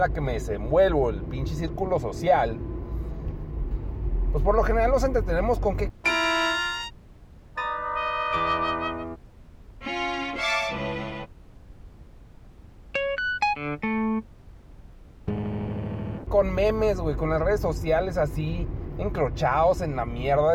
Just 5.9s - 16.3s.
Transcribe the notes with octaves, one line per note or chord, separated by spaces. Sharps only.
E4 F4 A#5 D7
D#4 B4 D5 A#5 D#6 A6
D#5
E2 D6 D7
C#4 F4
C#5 E5 F5 A5 D6
C#2 A2 B4
C#5
F#6
G#5
D3
A3
D#1 G#2 G#3